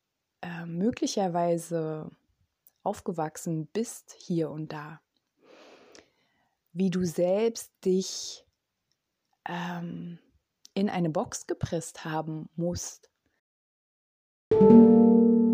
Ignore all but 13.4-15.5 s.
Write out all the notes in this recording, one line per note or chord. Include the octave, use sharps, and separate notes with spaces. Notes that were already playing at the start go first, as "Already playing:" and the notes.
A4
G3
A#3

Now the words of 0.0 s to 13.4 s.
äh, möglicherweise aufgewachsen bist hier und da. Wie du selbst dich ähm, in eine Box gepresst haben musst,